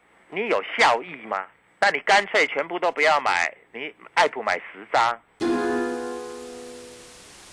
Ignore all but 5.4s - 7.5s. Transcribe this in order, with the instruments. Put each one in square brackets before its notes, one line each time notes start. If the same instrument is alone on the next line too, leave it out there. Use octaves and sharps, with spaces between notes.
[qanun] B3 F4 G#4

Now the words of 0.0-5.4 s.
你有效益吗？那你干脆全部都不要买，你爱普买十张，